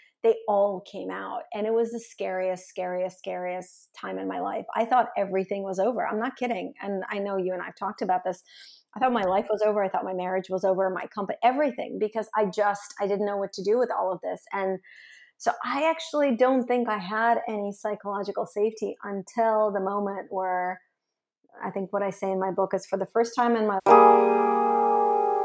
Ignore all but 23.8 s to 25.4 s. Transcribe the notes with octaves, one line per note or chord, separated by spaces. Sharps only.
G3 A#3 G#4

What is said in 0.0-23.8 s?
They all came out. And it was the scariest, scariest, scariest time in my life. I thought everything was over. I'm not kidding. And I know you and I've talked about this. I thought my life was over. I thought my marriage was over, my company, everything, because I just, I didn't know what to do with all of this. And so I actually don't think I had any psychological safety until the moment where I think what I say in my book is for the first time in my